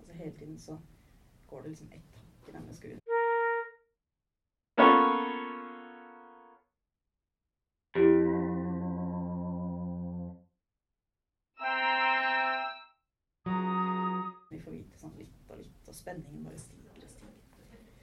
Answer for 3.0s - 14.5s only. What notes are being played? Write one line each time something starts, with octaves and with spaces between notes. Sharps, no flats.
A#4
A#3 B3 C#4 F4 A4 C#5
F2 E4 G4
C4 E5 G5 A#5 C6 E6
C#2 F#3 A#5 D#6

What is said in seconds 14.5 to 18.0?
Vi får vite sånn litt og litt, og spenningen bare stiger og stiger.